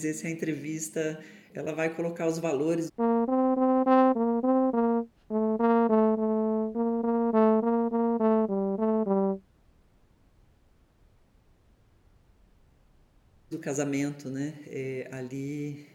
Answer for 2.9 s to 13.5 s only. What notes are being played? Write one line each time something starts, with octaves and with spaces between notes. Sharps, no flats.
A#3
C4
C4
C4
A#3
C4
A#3
A3
A#3
A3
A3
A#3
A#3
A3
A#3
A#3
A3
G3
A3
G3